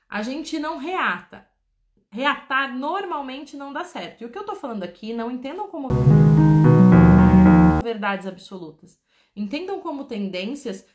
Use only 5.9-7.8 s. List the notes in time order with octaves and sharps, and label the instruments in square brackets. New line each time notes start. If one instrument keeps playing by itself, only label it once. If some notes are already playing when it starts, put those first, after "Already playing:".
Already playing: [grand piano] C#2 B2
[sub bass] C#3
[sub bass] D#3 [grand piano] G#3
[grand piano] D#4
B2
[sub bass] F#3
[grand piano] D#2 [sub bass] F3
[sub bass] F#3
[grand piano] D#3
[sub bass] F#3
[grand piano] D#2
[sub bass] F3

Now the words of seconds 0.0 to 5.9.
a gente não reata, reatar normalmente não dá certo. E o que eu tô falando aqui, não entendam como